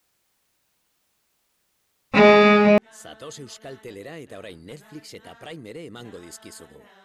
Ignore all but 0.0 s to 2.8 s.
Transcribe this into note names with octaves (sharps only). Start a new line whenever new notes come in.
G#3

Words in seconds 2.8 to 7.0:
Zatoz Euskaltelera eta orain Netflix eta Prime ere emango dizkizugu.